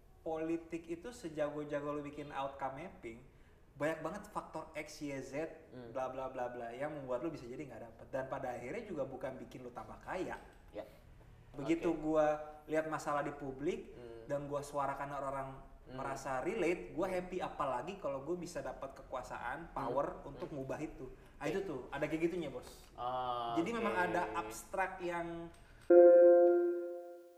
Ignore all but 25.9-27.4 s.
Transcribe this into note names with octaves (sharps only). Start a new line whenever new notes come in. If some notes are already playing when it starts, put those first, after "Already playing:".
Already playing: F4 C5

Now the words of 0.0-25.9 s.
politik itu sejago-jago lu bikin outcome mapping banyak banget faktor X, Y, Z, bla bla bla bla yang membuat lu bisa jadi nggak dapet dan pada akhirnya juga bukan bikin lu tambah kaya. ya Begitu Oke. gua lihat masalah di publik Hmm. dan gua suarakan orang merasa relate, gua happy apalagi kalau gue bisa dapat kekuasaan, power untuk ngubah itu. Ah itu tuh ada kayak gitunya bos. Oh, Jadi memang oke. ada abstrak yang